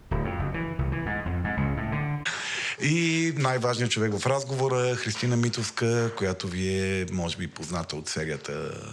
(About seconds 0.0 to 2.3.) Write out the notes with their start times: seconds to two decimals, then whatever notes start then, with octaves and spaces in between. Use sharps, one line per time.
0.11 D1
0.24 F2
0.39 F#1
0.54 E3
0.79 C2
0.92 E3
1.06 G#2
1.26 F2
1.44 G#2
1.57 C#2
1.77 A2
1.92 D3